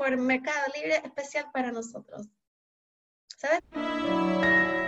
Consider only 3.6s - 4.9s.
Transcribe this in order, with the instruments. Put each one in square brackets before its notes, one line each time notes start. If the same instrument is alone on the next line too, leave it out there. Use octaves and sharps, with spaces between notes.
[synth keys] A#3 D4 D#5 [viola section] E4 E5
[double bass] F#3 [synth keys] C#5 D5 B5
[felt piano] A#6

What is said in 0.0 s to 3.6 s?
por Mercado Libre, especial para nosotros. ¿Sabes,